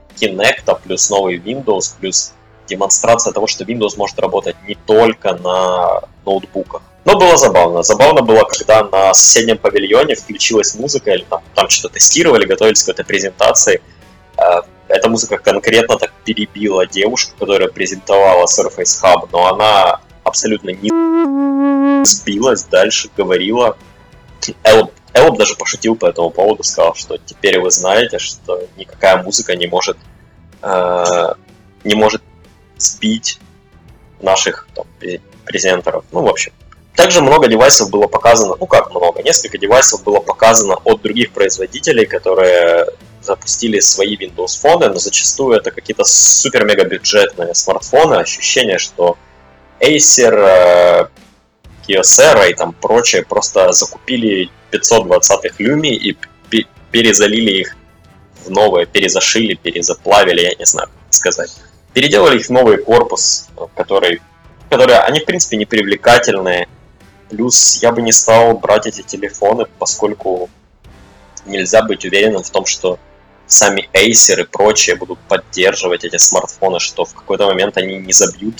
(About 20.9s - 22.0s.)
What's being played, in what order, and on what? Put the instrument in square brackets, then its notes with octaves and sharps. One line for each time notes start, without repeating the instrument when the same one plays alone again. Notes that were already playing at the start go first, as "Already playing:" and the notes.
Already playing: [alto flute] E4
C#4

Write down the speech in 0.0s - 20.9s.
Kinect плюс новый Windows, плюс демонстрация того, что Windows может работать не только на ноутбуках. Но было забавно. Забавно было, когда на соседнем павильоне включилась музыка, или там, там что-то тестировали, готовились к какой-то презентации. Э, эта музыка конкретно так перебила девушку, которая презентовала Surface Hub, но она абсолютно не